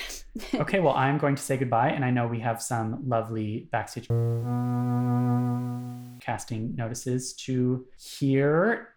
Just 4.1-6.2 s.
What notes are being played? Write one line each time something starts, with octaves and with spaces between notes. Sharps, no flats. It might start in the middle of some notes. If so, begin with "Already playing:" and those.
Already playing: A#2
B2